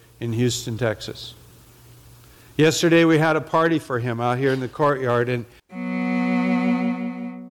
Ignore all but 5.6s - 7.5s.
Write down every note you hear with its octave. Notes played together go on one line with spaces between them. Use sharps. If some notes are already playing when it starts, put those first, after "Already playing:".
F#3 B3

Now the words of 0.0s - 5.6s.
in Houston, Texas. Yesterday we had a party for him out here in the courtyard, and